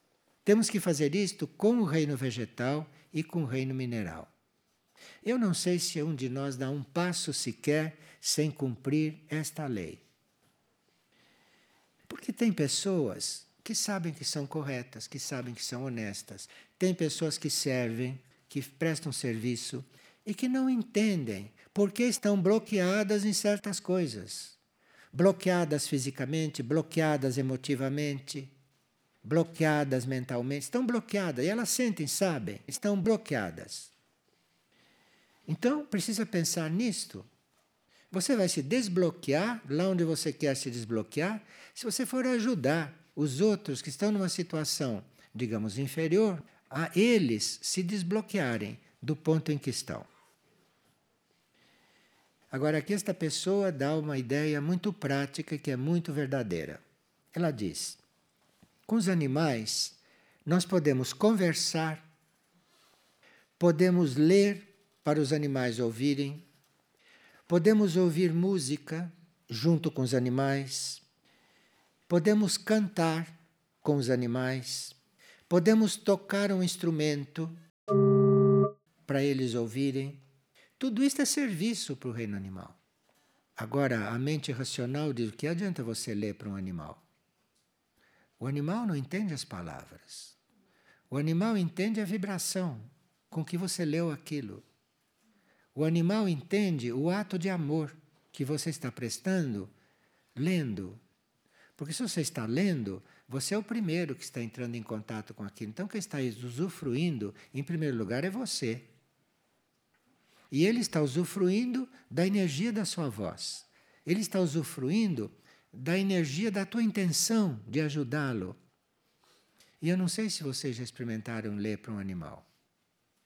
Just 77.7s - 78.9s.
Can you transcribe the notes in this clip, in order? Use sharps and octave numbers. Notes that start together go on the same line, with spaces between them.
C#3 G#3 G4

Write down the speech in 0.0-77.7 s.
Temos que fazer isto com o reino vegetal e com o reino mineral. Eu não sei se um de nós dá um passo sequer sem cumprir esta lei. Porque tem pessoas que sabem que são corretas, que sabem que são honestas. Tem pessoas que servem, que prestam serviço e que não entendem porque estão bloqueadas em certas coisas. Bloqueadas fisicamente, bloqueadas emotivamente, bloqueadas mentalmente. Estão bloqueadas e elas sentem, sabem, estão bloqueadas. Então, precisa pensar nisto. Você vai se desbloquear lá onde você quer se desbloquear se você for ajudar os outros que estão numa situação, digamos, inferior, a eles se desbloquearem do ponto em que estão. Agora, aqui esta pessoa dá uma ideia muito prática que é muito verdadeira. Ela diz: com os animais, nós podemos conversar, podemos ler para os animais ouvirem. Podemos ouvir música junto com os animais. Podemos cantar com os animais. Podemos tocar um instrumento